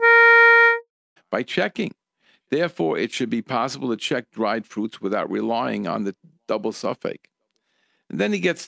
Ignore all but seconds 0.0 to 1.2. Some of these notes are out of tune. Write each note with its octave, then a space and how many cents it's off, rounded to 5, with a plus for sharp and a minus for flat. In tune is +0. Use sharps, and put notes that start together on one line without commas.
A#4 -5